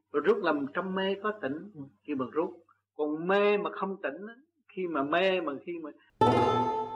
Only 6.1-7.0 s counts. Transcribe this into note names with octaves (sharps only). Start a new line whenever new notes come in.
A4
B3
F4
G#4
A4